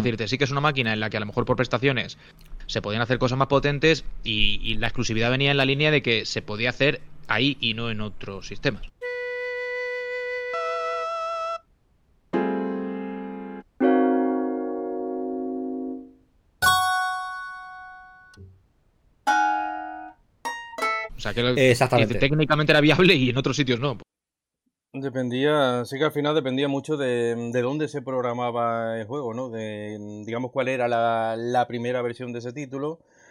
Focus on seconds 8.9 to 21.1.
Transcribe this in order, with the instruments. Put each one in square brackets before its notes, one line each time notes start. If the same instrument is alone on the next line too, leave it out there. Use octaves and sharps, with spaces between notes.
[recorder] B4
[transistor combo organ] E5
[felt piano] G3 A3 C4 F4 G#4
[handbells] C4 D#4 F#4 A#4 C#5 F5
[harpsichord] F#5 C#6
[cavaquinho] D#4 F5 F#5 G#5
A#5
A4 E5